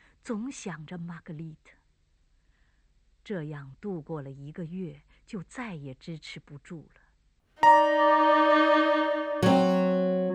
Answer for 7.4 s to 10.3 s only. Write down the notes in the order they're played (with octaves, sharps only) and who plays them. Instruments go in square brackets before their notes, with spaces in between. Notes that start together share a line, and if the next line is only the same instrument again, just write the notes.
[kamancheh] D#4 [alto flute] D5 [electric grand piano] A#5
[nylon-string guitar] F#3 C4